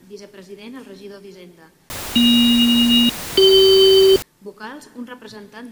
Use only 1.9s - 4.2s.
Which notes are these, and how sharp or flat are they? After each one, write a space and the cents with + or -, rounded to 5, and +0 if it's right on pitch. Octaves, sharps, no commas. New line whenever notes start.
A#3 +35
G4 -35